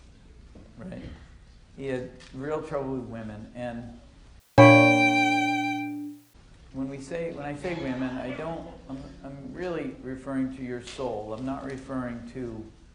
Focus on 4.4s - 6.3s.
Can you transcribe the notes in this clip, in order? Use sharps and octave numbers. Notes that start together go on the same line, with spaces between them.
A#2 D4 C#5 G5 G#5 B5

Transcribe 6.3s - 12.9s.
when we say when I say women, I don't. I'm, I'm really referring to your soul. I'm not referring to